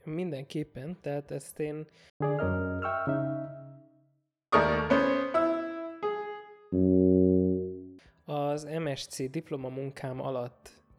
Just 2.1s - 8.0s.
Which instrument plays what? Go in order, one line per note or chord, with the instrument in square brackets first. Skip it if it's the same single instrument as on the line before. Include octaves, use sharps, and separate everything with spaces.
[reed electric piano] D3 G#4 D5
F#2 C#4 A#4 D#5 F6
E5 G5 C#6 E6 F6
C#3 D#4 E5
[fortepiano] D#2 A3 A#4 D5 C#6 D#6
B3 C#4 C5
E4 E6
G#4
[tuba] F#2